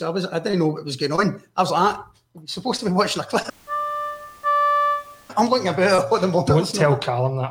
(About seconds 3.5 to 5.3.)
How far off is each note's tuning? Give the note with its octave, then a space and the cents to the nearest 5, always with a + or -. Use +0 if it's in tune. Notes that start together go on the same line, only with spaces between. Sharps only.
D5 +10
D5 -15